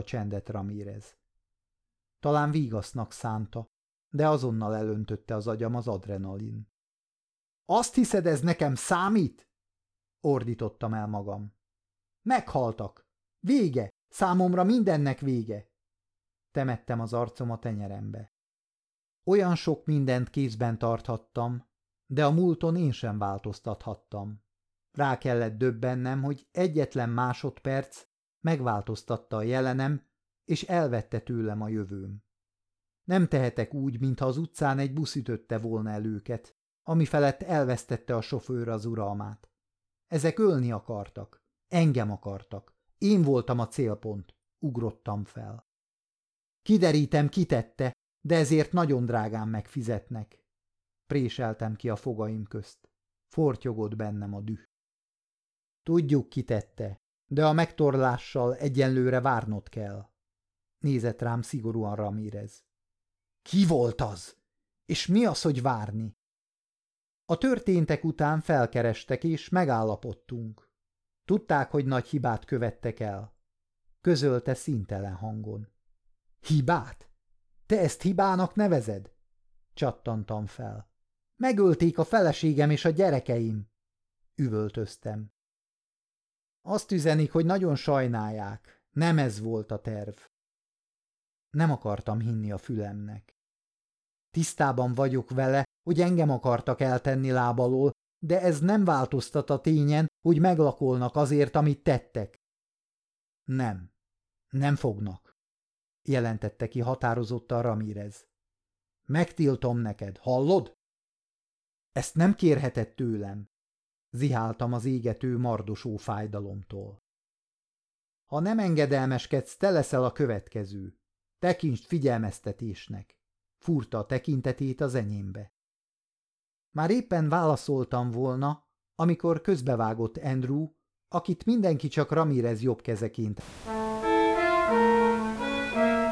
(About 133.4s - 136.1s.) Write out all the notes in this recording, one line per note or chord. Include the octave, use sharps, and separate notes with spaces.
A3
E4 A4
F4 E5
A3 A#4
C#4 B4
A#3 E5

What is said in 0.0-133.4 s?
a csendet Ramírez. Talán vígasznak szánta, de azonnal elöntötte az agyam az adrenalin. Azt hiszed, ez nekem számít? Ordítottam el magam. Meghaltak. Vége. Számomra mindennek vége. Temettem az arcom a tenyerembe. Olyan sok mindent kézben tarthattam, de a múlton én sem változtathattam. Rá kellett döbbennem, hogy egyetlen másodperc megváltoztatta a jelenem, és elvette tőlem a jövőm. Nem tehetek úgy, mintha az utcán egy busz ütötte volna el őket, ami felett elvesztette a sofőr az uralmát. Ezek ölni akartak, engem akartak, Én voltam a célpont. Ugrottam fel. Kiderítem, kitette, de ezért nagyon drágán megfizetnek. Préseltem ki a fogaim közt. Fortyogott bennem a düh. Tudjuk, kitette, de a megtorlással egyenlőre várnod kell. Nézett rám szigorúan Ramírez. Ki volt az? És mi az, hogy várni? A történtek után felkerestek és megállapodtunk. Tudták, hogy nagy hibát követtek el. Közölte szintelen hangon. Hibát? Te ezt hibának nevezed? Csattantam fel. Megölték a feleségem és a gyerekeim. Üvöltöztem. Azt üzenik, hogy nagyon sajnálják. Nem ez volt a terv. Nem akartam hinni a fülemnek. Tisztában vagyok vele, hogy engem akartak eltenni lábalól, de ez nem változtat a tényen, hogy meglakolnak azért, amit tettek. Nem, nem fognak, jelentette ki határozottan Ramírez. Megtiltom neked, hallod? Ezt nem kérheted tőlem, ziháltam az égető mardosó fájdalomtól. Ha nem engedelmeskedsz, te leszel a következő. Tekintsd figyelmeztetésnek. Furta a tekintetét az enyémbe. Már éppen válaszoltam volna, amikor közbevágott Andrew, akit mindenki csak Ramirez jobb kezeként